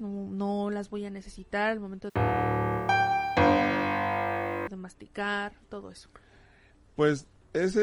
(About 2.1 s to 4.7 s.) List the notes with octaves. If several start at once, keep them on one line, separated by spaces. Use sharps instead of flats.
D1
G5
G1